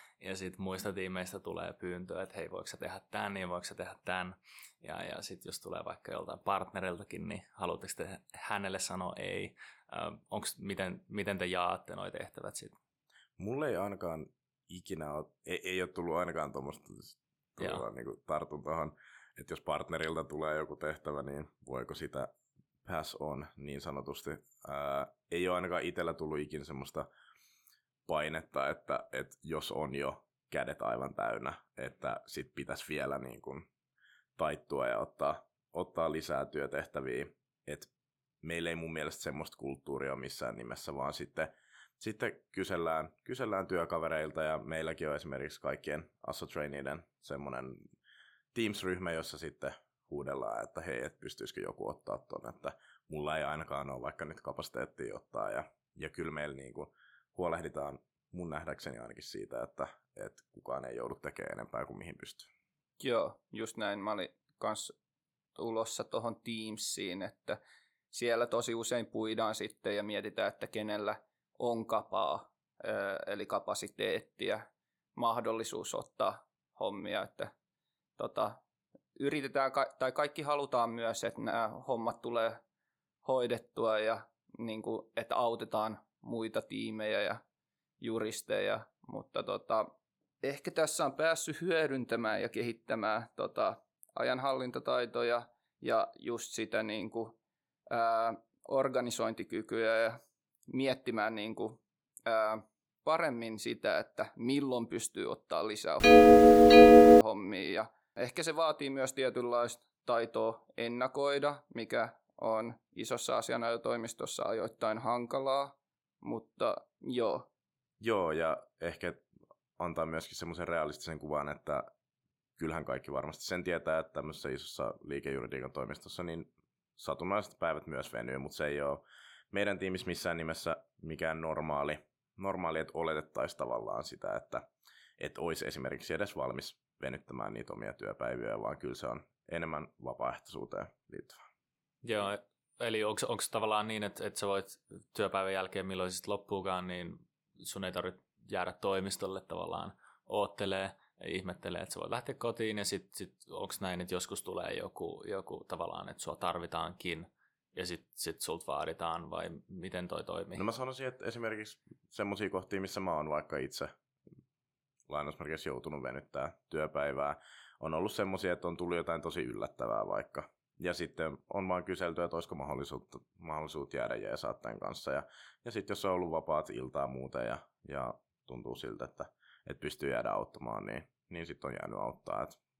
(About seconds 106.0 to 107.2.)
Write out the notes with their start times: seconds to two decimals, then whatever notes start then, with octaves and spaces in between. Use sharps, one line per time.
106.04 A#3 D#4 G#4 B4 F5
106.70 A#3 D#4 G#4 B4 F5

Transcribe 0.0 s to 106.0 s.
ja sitten muista tiimeistä tulee pyyntö, että hei, voiko sä tehdä tämän, niin voiko sä tehdä tämän. Ja, ja sitten jos tulee vaikka joltain partneriltakin, niin haluatteko te hänelle sanoa ei? Äh, onks, miten, miten te jaatte nuo tehtävät sitten? Mulle ei ainakaan ikinä ole, ei, ei ole tullut ainakaan tuommoista niin tartun tuohon, että jos partnerilta tulee joku tehtävä, niin voiko sitä pass on niin sanotusti. Ää, ei ole ainakaan itsellä tullut ikinä semmoista painetta, että, että jos on jo kädet aivan täynnä, että sit pitäisi vielä niin kuin taittua ja ottaa, ottaa lisää työtehtäviä. Et meillä ei mun mielestä semmoista kulttuuria missään nimessä, vaan sitten sitten kysellään, kysellään työkavereilta ja meilläkin on esimerkiksi kaikkien Assotraineiden semmoinen Teams-ryhmä, jossa sitten huudellaan, että hei, et pystyisikö joku ottaa tuon, että mulla ei ainakaan ole vaikka nyt kapasiteettia ottaa ja, ja kyllä meillä niin kuin huolehditaan mun nähdäkseni ainakin siitä, että, että kukaan ei joudu tekemään enempää kuin mihin pystyy. Joo, just näin. Mä olin kans tulossa tuohon Teamsiin, että siellä tosi usein puidaan sitten ja mietitään, että kenellä on kapaa, eli kapasiteettia, mahdollisuus ottaa hommia, että tota, yritetään, tai kaikki halutaan myös, että nämä hommat tulee hoidettua ja niin kuin, että autetaan muita tiimejä ja juristeja, mutta tota, ehkä tässä on päässyt hyödyntämään ja kehittämään tota, ajanhallintataitoja ja just sitä niin kuin, ää, organisointikykyä ja miettimään niin kuin, ää, paremmin sitä, että milloin pystyy ottaa lisää